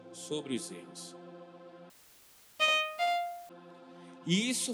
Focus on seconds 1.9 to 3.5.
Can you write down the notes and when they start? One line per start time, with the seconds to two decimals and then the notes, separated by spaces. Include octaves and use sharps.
2.60 D#5
2.99 F5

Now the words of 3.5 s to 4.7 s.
E isso